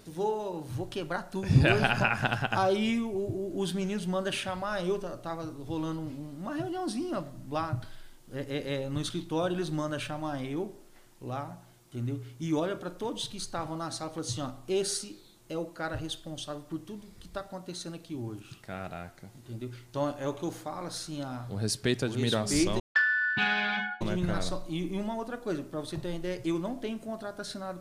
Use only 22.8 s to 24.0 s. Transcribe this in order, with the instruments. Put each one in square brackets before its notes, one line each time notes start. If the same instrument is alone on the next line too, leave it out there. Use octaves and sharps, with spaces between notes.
[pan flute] F#6 [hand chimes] A6
[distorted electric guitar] G#3 [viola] F#5 G#5